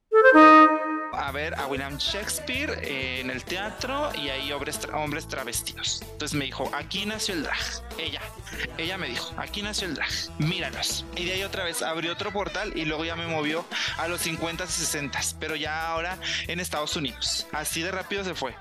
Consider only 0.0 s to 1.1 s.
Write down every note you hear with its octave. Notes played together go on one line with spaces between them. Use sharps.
A4
C5
D#4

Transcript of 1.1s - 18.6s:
a ver a William Shakespeare en el teatro y ahí hombres, hombres travestidos. Entonces me dijo, aquí nació el drag. Ella, ella me dijo, aquí nació el drag, míralos. Y de ahí otra vez abrió otro portal y luego ya me movió a los 50 y 60, pero ya ahora en Estados Unidos. Así de rápido se fue,